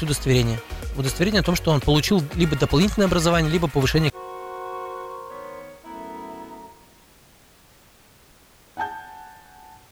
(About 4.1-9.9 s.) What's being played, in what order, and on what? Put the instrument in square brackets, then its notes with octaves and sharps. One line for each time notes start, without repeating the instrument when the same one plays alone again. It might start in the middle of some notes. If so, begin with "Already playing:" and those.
[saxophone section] F#4 [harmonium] A#4 C5 [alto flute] C#6
[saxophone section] D#3 B3 C#5
[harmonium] F#2 A3 [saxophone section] B3 E4 [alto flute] A#5
[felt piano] F#5 G#5 A5 G6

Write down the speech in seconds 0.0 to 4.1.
удостоверение. Удостоверение о том, что он получил либо дополнительное образование, либо повышение